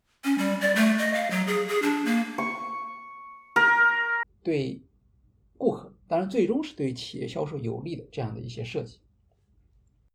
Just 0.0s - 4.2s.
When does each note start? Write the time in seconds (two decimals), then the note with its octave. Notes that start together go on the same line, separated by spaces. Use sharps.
0.24 C#4
0.38 G3
0.61 D5
0.76 A3
0.98 D#5
1.14 F5
1.31 F#3
1.48 G#4
1.68 G#4
1.82 D4
2.05 A#3
2.38 C#6
3.56 A#4